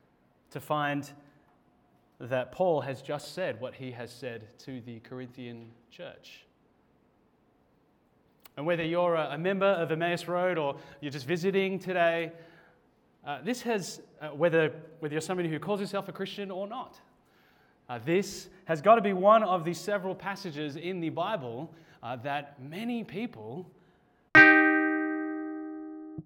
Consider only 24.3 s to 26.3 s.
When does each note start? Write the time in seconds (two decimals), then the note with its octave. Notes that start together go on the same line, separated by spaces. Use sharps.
24.35 D#4 G4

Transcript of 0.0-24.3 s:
to find that Paul has just said what he has said to the Corinthian church. And whether you're a member of Emmaus Road or you're just visiting today, uh, this has, uh, whether, whether you're somebody who calls yourself a Christian or not, uh, this has got to be one of the several passages in the Bible uh, that many people